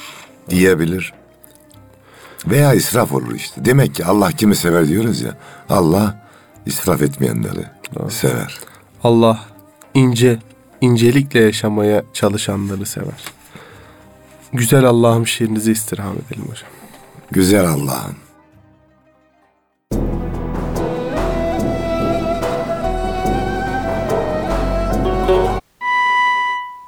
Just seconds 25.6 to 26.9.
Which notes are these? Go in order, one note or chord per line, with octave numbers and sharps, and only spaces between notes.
B5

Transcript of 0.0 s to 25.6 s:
diyebilir. Veya israf olur işte. Demek ki Allah kimi sever diyoruz ya. Allah israf etmeyenleri sever. Allah ince, incelikle yaşamaya çalışanları sever. Güzel Allah'ım şiirinizi istirham edelim hocam. Güzel Allah'ım.